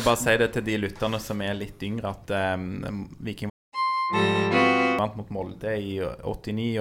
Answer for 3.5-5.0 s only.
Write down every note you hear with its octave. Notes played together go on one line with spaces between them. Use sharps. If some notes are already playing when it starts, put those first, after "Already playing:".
C6
G#2 F3 G3 A4 A#6
B3 C4 F4 F#4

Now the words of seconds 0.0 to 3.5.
bare si det til de lytterne som er litt yngre, at um, Viking